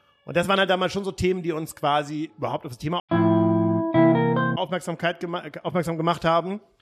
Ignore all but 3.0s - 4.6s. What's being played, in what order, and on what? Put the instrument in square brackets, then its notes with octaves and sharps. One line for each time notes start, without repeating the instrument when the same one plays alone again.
[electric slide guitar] A2 F3 C4 E4
C3 E3 A#3 E4
A#4
C5